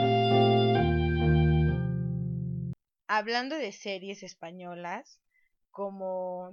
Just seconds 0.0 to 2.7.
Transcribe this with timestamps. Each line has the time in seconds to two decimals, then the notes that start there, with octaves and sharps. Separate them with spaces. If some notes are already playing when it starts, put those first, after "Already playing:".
Already playing: A#2 A3 C4 G4 F5
0.31 A#2 A3 C4 G4
0.75 D#2 D#3 A#3 F4 G5
1.20 D#2 D#3 A#3 F4
1.67 C3 F3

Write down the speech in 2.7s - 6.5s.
hablando de series españolas, como,